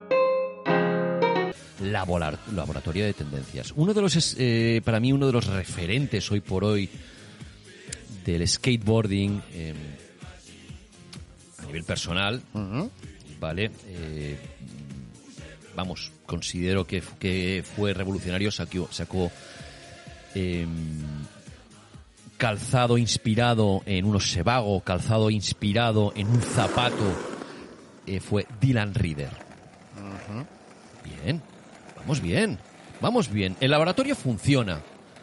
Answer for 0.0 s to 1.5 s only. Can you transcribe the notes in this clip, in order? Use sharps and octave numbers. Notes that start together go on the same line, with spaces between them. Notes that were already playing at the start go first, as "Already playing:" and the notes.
Already playing: F#2 G#3
C5
C#3 F3 G#3 C4
A#4
F#4